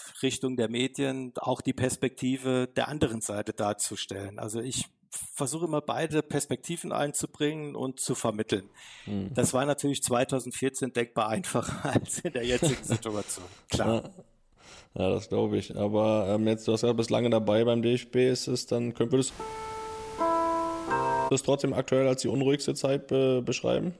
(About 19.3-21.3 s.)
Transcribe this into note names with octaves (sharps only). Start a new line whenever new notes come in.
A4
E4 C5
C3 A#4 C5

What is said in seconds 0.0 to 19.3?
Richtung der Medien auch die Perspektive der anderen Seite darzustellen. Also ich versuche immer beide Perspektiven einzubringen und zu vermitteln. Mhm. Das war natürlich 2014 denkbar einfacher als in der jetzigen Situation. Klar. Ja. das glaube ich. Aber ähm, jetzt, du hast ja bis lange dabei beim DFB, ist es dann, würdest